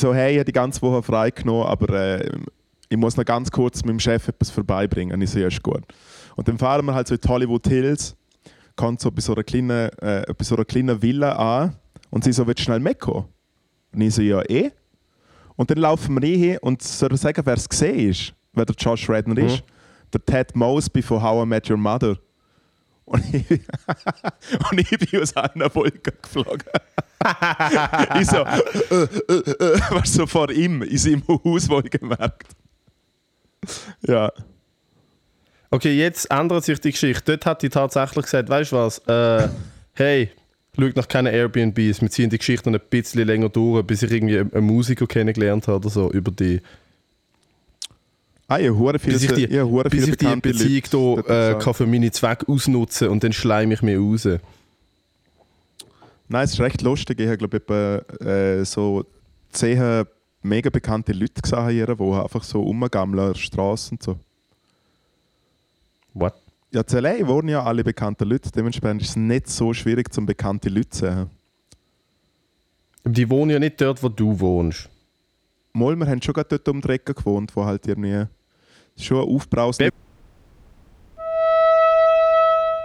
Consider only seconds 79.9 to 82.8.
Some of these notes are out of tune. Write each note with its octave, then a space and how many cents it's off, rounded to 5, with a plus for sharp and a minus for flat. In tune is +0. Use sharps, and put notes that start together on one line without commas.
E5 -25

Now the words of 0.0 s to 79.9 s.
so, hey, ich habe die ganze Woche frei genommen, aber äh, ich muss noch ganz kurz mit dem Chef etwas vorbeibringen. Und ich so, ja, ist gut. Und dann fahren wir halt so in die Hollywood Hills, kommt so bei so einer kleinen, äh, bei so einer kleinen Villa an und sie so, willst du schnell mitkommen? Und ich so, ja, eh. Und dann laufen wir hin und soll ich sagen, wer es gesehen ist, wer der Josh Redner Mhm. ist? Der Ted Mosby von How I Met Your Mother. Und ich, und ich bin aus einer Wolke geflogen. ich so, äh, äh, äh, so vor ihm, in seinem Haus wohlgemerkt. Ja. Okay, jetzt ändert sich die Geschichte. Dort hat die tatsächlich gesagt, weißt du was, äh, hey, schau nach keinen Airbnbs, wir ziehen die Geschichte noch ein bisschen länger durch, bis ich irgendwie einen Musiker kennengelernt habe oder so, über die, Ah, ja, hure viele, bis ich die, ja, hure bis viele ich die Beziehung Leute äh, kann für meine Zwecke ausnutzen und dann schleime ich mich raus. Nein, es ist recht lustig. Ich habe, glaube ich, äh, so zehn mega bekannte Leute gesehen, hier, die einfach so rumgammeln an der Straße und so. What? Ja, zu LA wohnen ja alle bekannten Leute. Dementsprechend ist es nicht so schwierig, zum bekannte Leute zu sehen. Die wohnen ja nicht dort, wo du wohnst. Mal, wir haben schon gerade dort um die Ecke gewohnt, wo halt irgendwie schon ein aufbrausende,